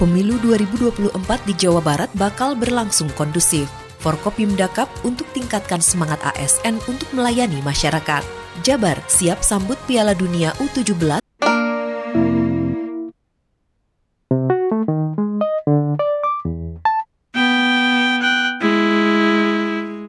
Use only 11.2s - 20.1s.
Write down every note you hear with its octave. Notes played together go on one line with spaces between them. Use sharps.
A#3 D4 A#4
F2 C3 E4
C3
F#4
A3
D#3
G#3
D#5
D3
D5
D6
E2
A5
B3 G5
G5 F#6
G#3 E4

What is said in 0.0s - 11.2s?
Pemilu 2024 di Jawa Barat bakal berlangsung kondusif. Forkopimda Cup untuk tingkatkan semangat ASN untuk melayani masyarakat. Jabar siap sambut Piala Dunia U17